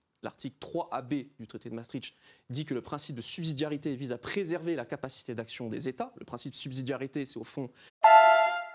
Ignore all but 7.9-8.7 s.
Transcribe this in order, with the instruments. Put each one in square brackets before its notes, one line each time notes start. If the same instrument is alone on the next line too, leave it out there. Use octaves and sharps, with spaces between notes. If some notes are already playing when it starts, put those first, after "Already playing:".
[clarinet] E5 [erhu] F5 [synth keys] A5